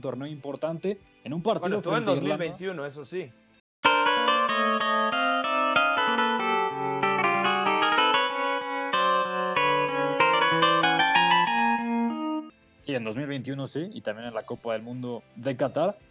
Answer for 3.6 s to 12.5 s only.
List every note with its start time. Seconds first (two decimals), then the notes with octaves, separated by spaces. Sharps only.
3.85 D4 A#4 C5
4.06 B4 C#5
4.17 A#3
4.28 C5 D5
4.49 A3 C#5 D#5
4.80 A3 C#5 D#5
5.12 C4 D#5 F5
5.44 D#4 D5 E5
5.76 C#4 D#5 F5
5.97 A4 B4
6.07 A#3
6.18 A4 B4
6.39 F#3 G4 A4
6.71 C#3
7.03 G3 G4 A4
7.18 F#4
7.24 F4 G4
7.34 G3
7.44 F#4 G#4
7.66 D#4 G4 A4
7.82 G#4 A#4
7.92 A#4
7.97 C4 A4 B4
8.14 B4 C#5
8.30 C#4
8.61 C#4
8.93 F#3 C5 D5
9.25 F#3
9.56 D3 B4 C#5
9.89 C#4
10.19 E3 A#4 C5
10.33 D5
10.41 B4 C#5
10.51 E3
10.62 C5 D5
10.83 C#4 F#5 G#5
10.99 G5 A5
11.15 F3 G#5 A#5
11.30 A5 B5
11.47 A#3 G#5 A#5
11.78 A#3
12.10 D#4